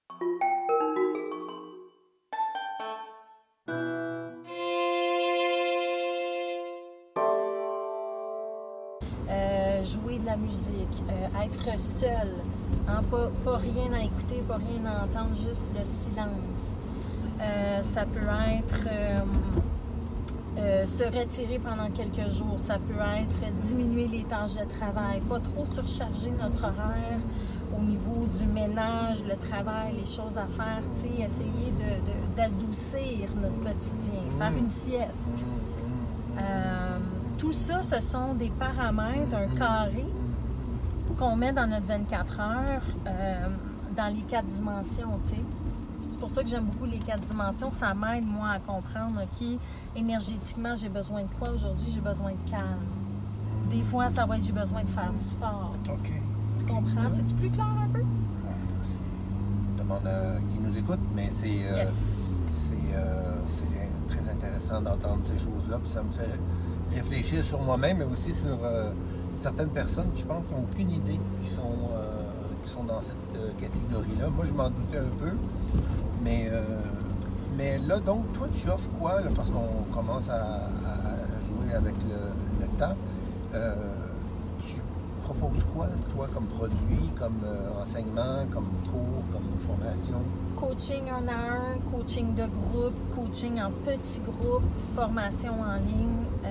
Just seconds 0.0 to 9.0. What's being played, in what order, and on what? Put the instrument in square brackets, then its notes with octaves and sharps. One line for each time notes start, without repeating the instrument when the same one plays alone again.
[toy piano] C#6
F4
G5
A#4
D#4
F#4
G#4
C#6
C6
[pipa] A5
G5
A3
[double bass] B2 [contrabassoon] E3 [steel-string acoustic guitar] E4 [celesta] F#6 G6
[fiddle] F4 C5
[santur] A3 G4 C5 D5